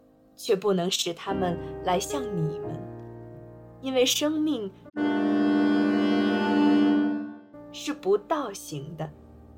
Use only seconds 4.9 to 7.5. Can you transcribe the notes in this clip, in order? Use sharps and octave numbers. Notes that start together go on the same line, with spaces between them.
G2 A#2 G#3 A3 D4